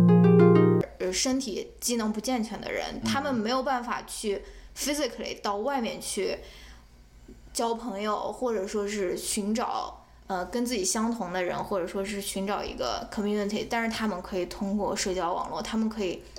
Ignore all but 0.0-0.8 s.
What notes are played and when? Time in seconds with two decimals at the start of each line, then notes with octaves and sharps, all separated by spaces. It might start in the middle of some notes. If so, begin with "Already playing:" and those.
Already playing: A#2 F3
0.08 G#4
0.24 G4
0.39 F4
0.55 D#4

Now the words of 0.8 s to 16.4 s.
呃身体机能不健全的人，他们没有办法去。Physically 到外面去 交朋友，或者说是寻找呃跟自己相同的人，或者说是寻找一个 community，但是他们可以通过社交网络，他们可以